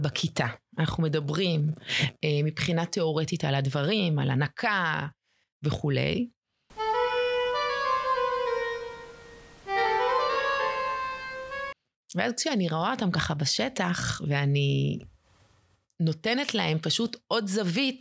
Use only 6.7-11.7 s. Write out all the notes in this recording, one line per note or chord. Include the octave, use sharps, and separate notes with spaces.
A4
B4
D5
C#5
C5
C5
B4
C5
B4
A#4
G4
A#4
A4
B4
C5
D5
A#4 C#5
A4 C5
C#5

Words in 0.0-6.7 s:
בכיתה. אנחנו מדברים אה, מבחינה תיאורטית על הדברים, על הנקה וכולי.